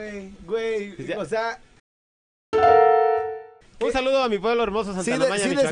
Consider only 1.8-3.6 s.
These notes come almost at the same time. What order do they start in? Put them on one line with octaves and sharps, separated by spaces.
A4 F#5 F5 A#4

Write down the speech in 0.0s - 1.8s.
Güey, güey, Pues ya. o sea...